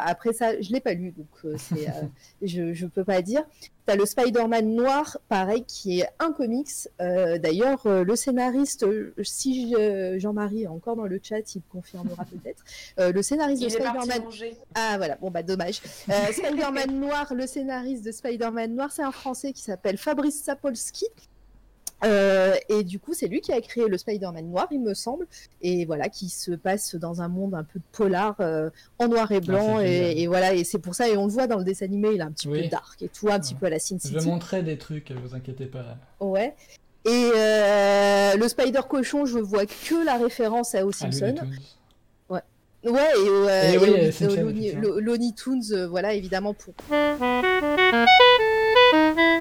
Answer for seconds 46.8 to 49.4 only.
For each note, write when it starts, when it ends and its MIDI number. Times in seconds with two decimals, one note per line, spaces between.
46.90 47.12 62
47.20 47.39 59
47.43 47.61 66
47.61 47.75 62
47.77 47.89 66
47.92 48.04 58
48.06 48.17 78
48.20 48.35 71
48.39 48.71 69
48.75 48.88 71
48.92 49.09 63
49.17 49.37 64